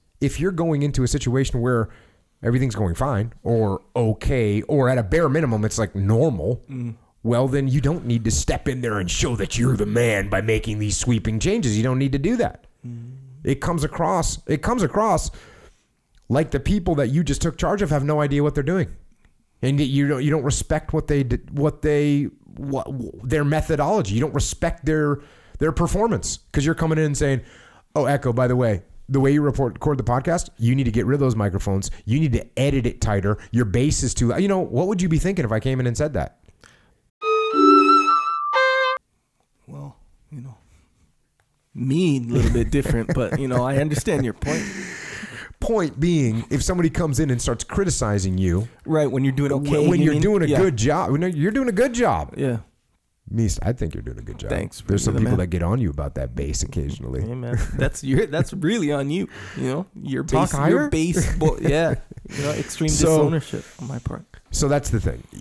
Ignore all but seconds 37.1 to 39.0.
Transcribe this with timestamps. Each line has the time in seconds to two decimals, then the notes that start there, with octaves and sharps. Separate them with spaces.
37.23 A4 D#6
37.53 D4 F#4 G4 E6
38.08 D6
38.54 C5